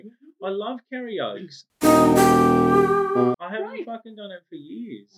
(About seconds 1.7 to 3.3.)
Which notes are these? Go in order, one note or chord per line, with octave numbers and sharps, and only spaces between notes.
E1 D#4
G4
B2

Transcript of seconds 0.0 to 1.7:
Mhm. I love karaoke.